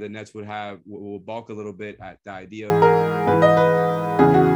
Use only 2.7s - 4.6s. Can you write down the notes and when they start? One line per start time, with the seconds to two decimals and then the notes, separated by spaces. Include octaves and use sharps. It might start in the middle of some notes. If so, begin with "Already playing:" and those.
Already playing: G#2 E3 G#4
2.82 A#4
3.27 G#2 E3 B4
3.42 D#5
3.57 B4
4.19 E2 C#3 E3 G#4
4.34 F#4